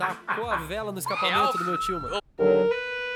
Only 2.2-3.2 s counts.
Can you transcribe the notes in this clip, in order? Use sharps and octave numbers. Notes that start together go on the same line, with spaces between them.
D#2 D3 F#3 A#4
B4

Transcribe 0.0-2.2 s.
Tacou a vela no escapamento Real? do meu tio, mano.